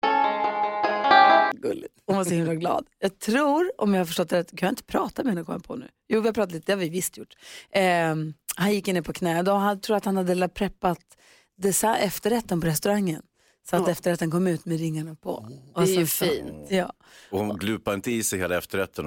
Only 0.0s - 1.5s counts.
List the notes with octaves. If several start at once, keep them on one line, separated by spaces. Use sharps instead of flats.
C#4 A4
G#3
G#3
G#3
G#3 G#4
C#4
G4
G#3
E4